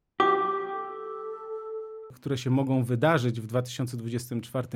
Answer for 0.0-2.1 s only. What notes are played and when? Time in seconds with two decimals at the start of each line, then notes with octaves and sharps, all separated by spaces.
0.20 G4 D6
0.71 A4